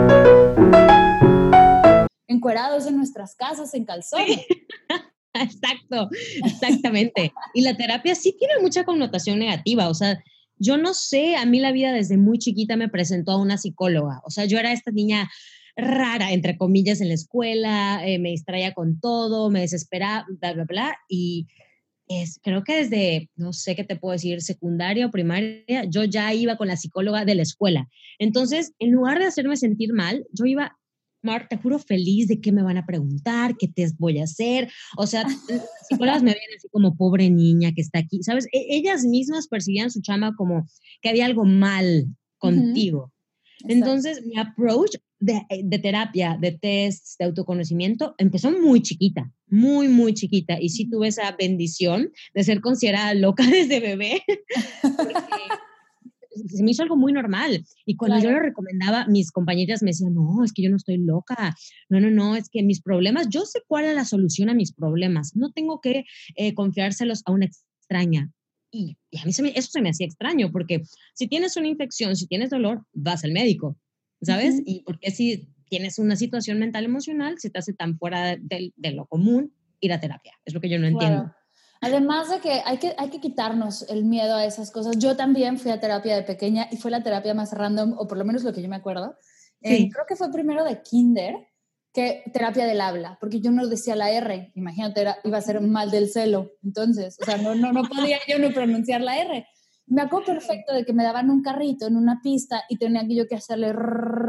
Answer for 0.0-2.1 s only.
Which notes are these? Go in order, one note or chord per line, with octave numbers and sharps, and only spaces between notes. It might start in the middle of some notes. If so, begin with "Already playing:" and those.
Already playing: B2 F#3
C#5
B4
A2 F#3
E5
G#5
C#3 F#3
F#5
A2 E3 E5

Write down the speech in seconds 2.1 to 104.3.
encuerados en nuestras casas, en calzones. Exacto, exactamente. Y la terapia sí tiene mucha connotación negativa, o sea, yo no sé, a mí la vida desde muy chiquita me presentó a una psicóloga, o sea, yo era esta niña rara, entre comillas, en la escuela, eh, me distraía con todo, me desesperaba, bla, bla, bla, y es, creo que desde, no sé qué te puedo decir, secundaria o primaria, yo ya iba con la psicóloga de la escuela. Entonces, en lugar de hacerme sentir mal, yo iba Mar, te juro feliz de qué me van a preguntar, qué te voy a hacer. O sea, psicólogas me ven así como pobre niña que está aquí, ¿sabes? E, ellas mismas percibían su chama como que había algo mal contigo. Entonces, mi approach de, de, terapia, de test, de autoconocimiento, empezó muy chiquita, muy, muy chiquita. Y sí tuve esa bendición de ser considerada loca desde bebé. Porque se me hizo algo muy normal. Y cuando yo lo recomendaba, mis compañeras me decían, no, es que yo no estoy loca, no, no, no, es que mis problemas, yo sé cuál es la solución a mis problemas, no tengo que eh, confiárselos a una extraña. Y, a mí eso se me hacía extraño, porque si tienes una infección, si tienes dolor, vas al médico, ¿sabes? Y porque si tienes una situación mental emocional, se te hace tan fuera de, de, lo común ir a terapia. Es lo que yo no entiendo. Además de que hay, que hay que quitarnos el miedo a esas cosas. Yo también fui a terapia de pequeña y fue la terapia más random, o por lo menos lo que yo me acuerdo. Eh, creo que fue primero de kinder que terapia del habla, porque yo no decía la R, imagínate, era, iba a ser mal del celo, entonces, o sea, no, no, no podía yo no pronunciar la R. Me acuerdo perfecto de que me daban un carrito en una pista y tenía que yo que hacerle